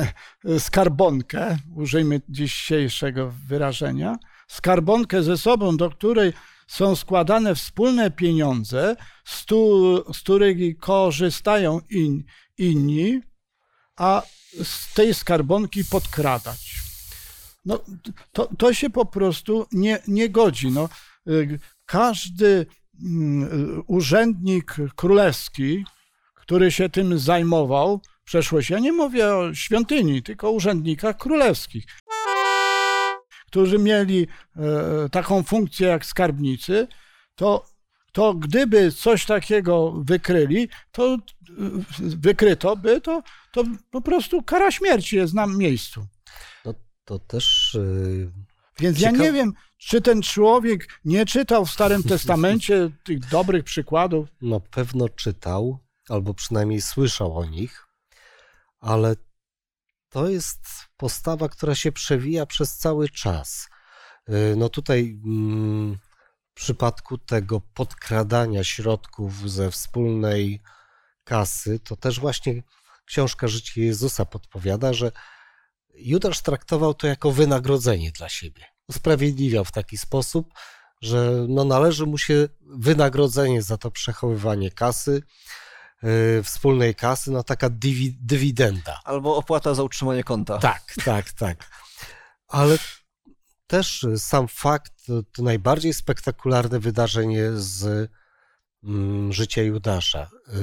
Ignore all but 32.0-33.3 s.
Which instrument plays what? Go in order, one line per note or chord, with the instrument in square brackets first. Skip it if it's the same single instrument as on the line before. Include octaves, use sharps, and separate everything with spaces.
[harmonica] A4
[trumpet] G4 [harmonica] B4
[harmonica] C5
B4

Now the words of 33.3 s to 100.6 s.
którzy mieli e, taką funkcję jak skarbnicy, to to gdyby coś takiego wykryli, to wykryto by, to, to po prostu kara śmierci jest na miejscu. No to też. Więc ja nie wiem, czy ten człowiek nie czytał w Starym Testamencie tych dobrych przykładów. No pewno czytał, albo przynajmniej słyszał o nich, ale to jest postawa, która się przewija przez cały czas. Yy, no tutaj. Yy, przypadku tego podkradania środków ze wspólnej kasy, to też właśnie książka Życie Jezusa podpowiada, że Judasz traktował to jako wynagrodzenie dla siebie. Usprawiedliwiał w taki sposób, że no należy mu się wynagrodzenie za to przechowywanie kasy, yy, wspólnej kasy, no taka dywidenda. Albo opłata za utrzymanie konta. Tak, tak, tak. Ale też sam fakt, to najbardziej spektakularne wydarzenie z mm, życia Judasza,